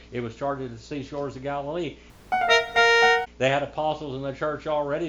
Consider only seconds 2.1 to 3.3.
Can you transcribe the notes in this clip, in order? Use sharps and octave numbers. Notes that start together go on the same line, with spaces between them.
F#5
F5
A#4 E5
A#4 F5
F#5